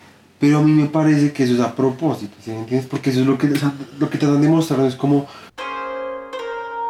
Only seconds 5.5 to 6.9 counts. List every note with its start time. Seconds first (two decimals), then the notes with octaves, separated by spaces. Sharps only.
5.58 A#3 C#4 G#4 C5
6.33 C5
6.39 A#4